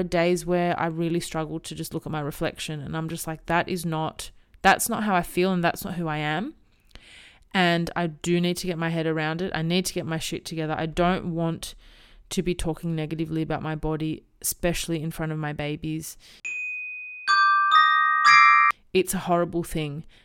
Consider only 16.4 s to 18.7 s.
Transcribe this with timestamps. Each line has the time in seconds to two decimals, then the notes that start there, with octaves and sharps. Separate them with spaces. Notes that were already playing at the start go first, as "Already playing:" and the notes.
16.45 D#7
17.28 D6 G6
17.72 D#6 A#6
18.25 D6 E6 G#6 A#6 C7 D7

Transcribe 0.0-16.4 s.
days where i really struggle to just look at my reflection and i'm just like that is not that's not how i feel and that's not who i am and i do need to get my head around it i need to get my shit together i don't want to be talking negatively about my body especially in front of my babies